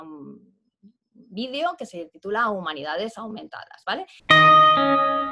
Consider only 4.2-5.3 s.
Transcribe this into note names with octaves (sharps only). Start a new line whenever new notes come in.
D#3 D#5
C#4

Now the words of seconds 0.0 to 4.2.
vídeo que se titula Humanidades Aumentadas, ¿vale?